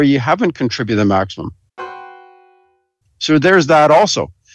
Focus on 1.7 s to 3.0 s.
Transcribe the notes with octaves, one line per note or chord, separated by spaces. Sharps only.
F#4 B4 G5 C6 F#6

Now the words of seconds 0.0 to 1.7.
you haven't contributed the maximum.